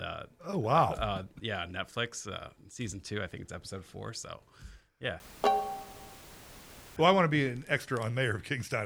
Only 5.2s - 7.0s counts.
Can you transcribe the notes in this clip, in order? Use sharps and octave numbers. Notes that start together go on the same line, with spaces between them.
G#3 C#5 G5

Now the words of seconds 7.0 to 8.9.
Well, I want to be an extra on Mayor of Kingstown.